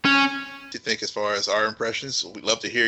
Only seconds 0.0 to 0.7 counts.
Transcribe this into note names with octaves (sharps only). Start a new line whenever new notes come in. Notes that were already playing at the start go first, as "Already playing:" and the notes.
C#4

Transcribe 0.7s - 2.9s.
you think as far as our impressions. We'd love to hear